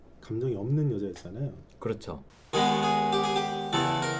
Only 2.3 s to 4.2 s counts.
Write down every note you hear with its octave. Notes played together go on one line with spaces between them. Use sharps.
D#2 D#3 G#3 B3 G#4
G#4
G4
G#4
G4
E2 C#3 E3 A4
A#4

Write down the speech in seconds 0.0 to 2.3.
감정이 없는 여자였잖아요. 그렇죠.